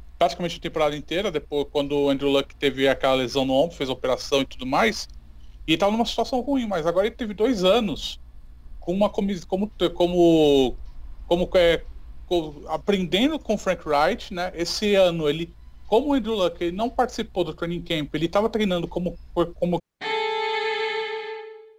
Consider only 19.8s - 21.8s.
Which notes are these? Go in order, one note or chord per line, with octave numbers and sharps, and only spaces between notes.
G#4 A4